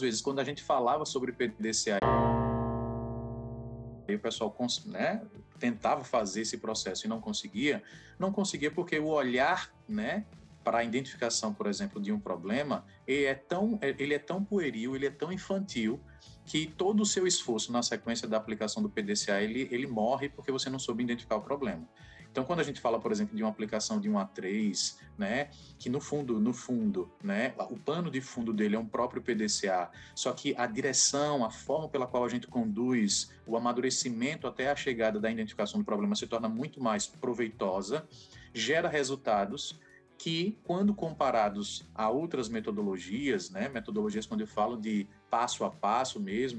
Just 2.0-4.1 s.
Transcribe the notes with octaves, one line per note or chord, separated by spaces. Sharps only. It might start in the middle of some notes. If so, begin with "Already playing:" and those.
C2 A#2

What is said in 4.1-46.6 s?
e o pessoal né, tentava fazer esse processo e não conseguia, não conseguia porque o olhar né, para a identificação, por exemplo, de um problema, ele é tão, ele é tão pueril, ele é tão infantil, que todo o seu esforço na sequência da aplicação do PDCA, ele, ele morre porque você não soube identificar o problema. Então, quando a gente fala, por exemplo, de uma aplicação de um A3, né, que no fundo, no fundo, né, o pano de fundo dele é um próprio PDCA, só que a direção, a forma pela qual a gente conduz o amadurecimento até a chegada da identificação do problema se torna muito mais proveitosa, gera resultados que, quando comparados a outras metodologias, né, metodologias quando eu falo de passo a passo mesmo,